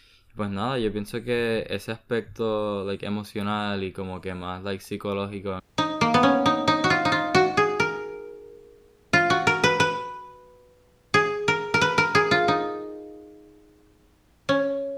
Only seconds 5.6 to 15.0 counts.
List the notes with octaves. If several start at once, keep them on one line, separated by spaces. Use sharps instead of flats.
D#4
A#3
B3
C#4
D#4
D#4
F#4
F4
D#4
F4
F#4
G#4
A#4
F4
F#4
A#4
B4
B4
G#4
A#4
A#4
B4
A#4
G#4
F4
D#4
C#4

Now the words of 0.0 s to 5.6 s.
Pues nada, yo pienso que ese aspecto like emocional y como que más like psicológico